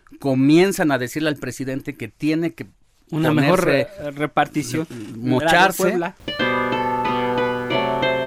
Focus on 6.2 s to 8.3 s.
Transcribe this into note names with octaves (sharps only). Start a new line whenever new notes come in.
D5
B2 G3 B3 C5
A4
B2 G3 B3 B4
B4
C3 F#3 A3 D5
C5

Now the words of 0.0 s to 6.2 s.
comienzan a decirle al presidente que tiene que una mejor repartición, mocharse